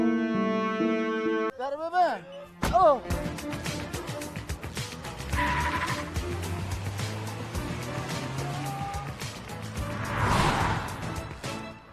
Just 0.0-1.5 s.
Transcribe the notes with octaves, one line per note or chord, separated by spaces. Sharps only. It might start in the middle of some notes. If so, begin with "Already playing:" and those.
Already playing: A3 A#3 E4
G3
A#3 E4
E4